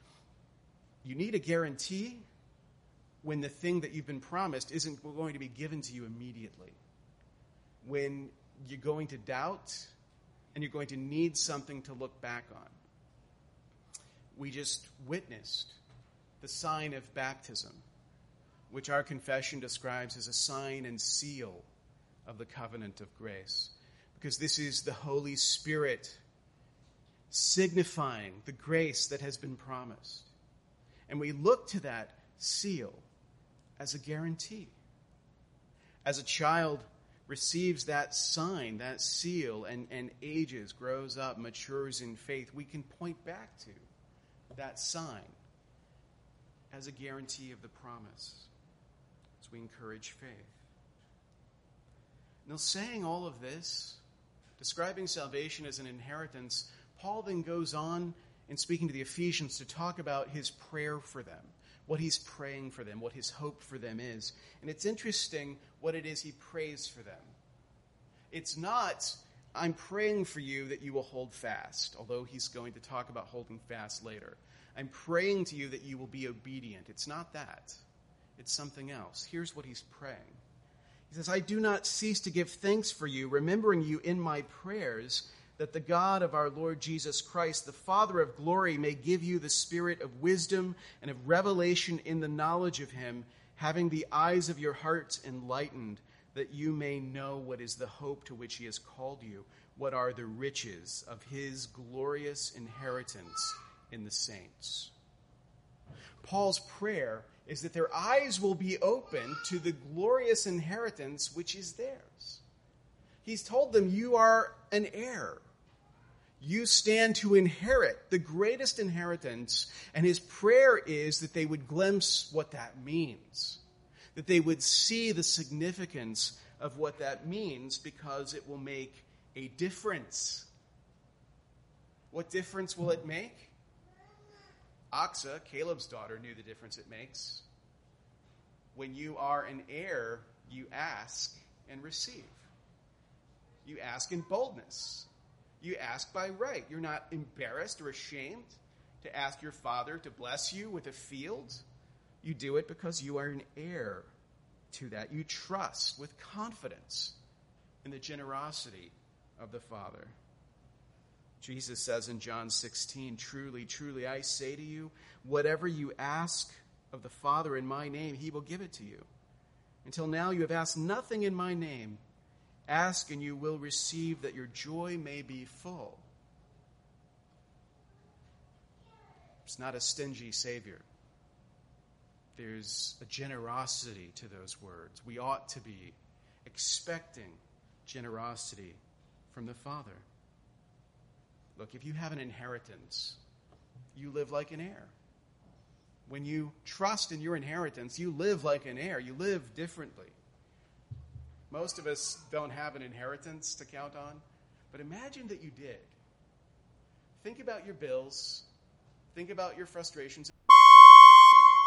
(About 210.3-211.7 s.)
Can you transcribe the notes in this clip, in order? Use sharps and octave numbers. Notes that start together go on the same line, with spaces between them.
C6 C#6